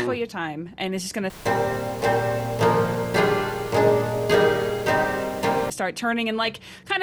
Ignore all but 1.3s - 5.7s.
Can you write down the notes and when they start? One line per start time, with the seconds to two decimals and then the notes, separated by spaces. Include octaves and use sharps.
1.45 A#2 G3 C4
2.02 A#2 G3 C4
2.59 A#2 F3 A#3
3.14 G3 D4 F4 G#4
3.72 A#2 G#3 D4
4.29 G3 A#3 D#4 G#4
4.86 G3 C4 D#4 G4
5.43 C3 G3 A#3 F4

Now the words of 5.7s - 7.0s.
start turning and like kind